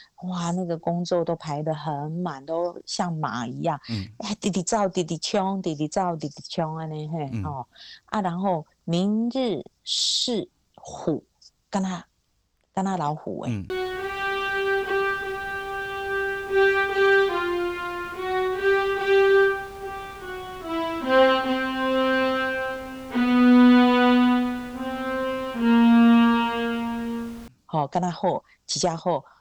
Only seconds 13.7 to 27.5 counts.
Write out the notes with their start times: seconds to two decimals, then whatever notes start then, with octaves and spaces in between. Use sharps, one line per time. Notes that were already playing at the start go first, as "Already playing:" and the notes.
Already playing: F#4
14.04 G4
14.87 G4
15.28 G4
16.52 G4
16.93 G4
17.34 F4
18.17 F#4
18.59 G4
19.00 G4
19.82 G4
20.24 F#4
20.66 E4
21.07 C4
21.48 C4
23.13 B3
24.78 C4
25.61 A#3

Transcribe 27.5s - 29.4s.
好，跟他好，几家好，